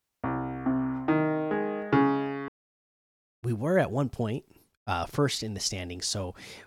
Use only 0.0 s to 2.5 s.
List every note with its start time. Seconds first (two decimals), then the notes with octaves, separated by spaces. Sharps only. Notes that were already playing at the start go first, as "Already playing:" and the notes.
0.24 C2
0.66 C3
1.08 D#3
1.51 G#3
1.93 C#3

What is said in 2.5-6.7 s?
we were at one point uh, first in the standings, so